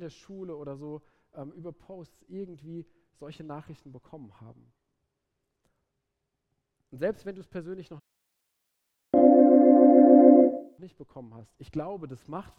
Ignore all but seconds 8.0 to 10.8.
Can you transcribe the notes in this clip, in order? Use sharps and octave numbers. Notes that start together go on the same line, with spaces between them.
C4 D4 F4